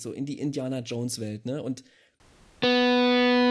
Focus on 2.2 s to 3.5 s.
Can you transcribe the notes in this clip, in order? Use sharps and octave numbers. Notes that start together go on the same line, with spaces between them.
B3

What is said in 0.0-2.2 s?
so in die Indiana Jones Welt, ne? Und